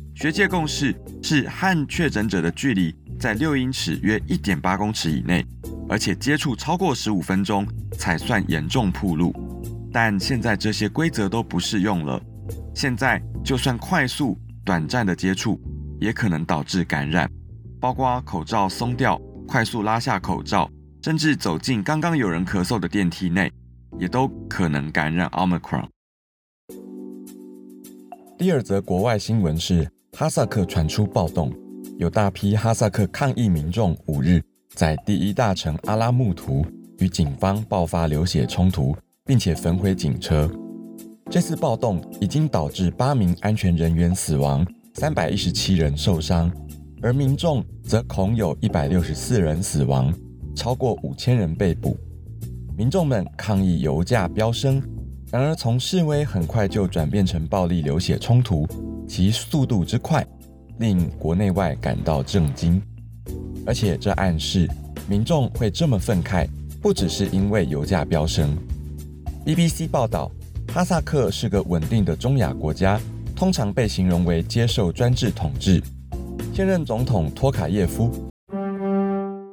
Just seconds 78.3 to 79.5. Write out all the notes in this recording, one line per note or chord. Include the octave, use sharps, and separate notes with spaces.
G3
G3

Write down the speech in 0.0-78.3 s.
学界共识是和确诊者的距离在六英尺（约一点八公尺）以内，而且接触超过十五分钟才算严重暴露。但现在这些规则都不适用了。现在就算快速、短暂的接触，也可能导致感染，包括口罩松掉、快速拉下口罩。甚至走进刚刚有人咳嗽的电梯内，也都可能感染 Omicron。第二则国外新闻是，哈萨克传出暴动，有大批哈萨克抗议民众五日在第一大城阿拉木图与警方爆发流血冲突，并且焚毁警车。这次暴动已经导致八名安全人员死亡，三百一十七人受伤，而民众则恐有一百六十四人死亡，超过五千人被捕。民众们抗议油价飙升，然而从示威很快就转变成暴力流血冲突，其速度之快令国内外感到震惊。而且这暗示民众会这么愤慨，不只是因为油价飙升。BBC 报道。哈萨克是个稳定的中亚国家，通常被形容为接受专制统治。现任总统托卡耶夫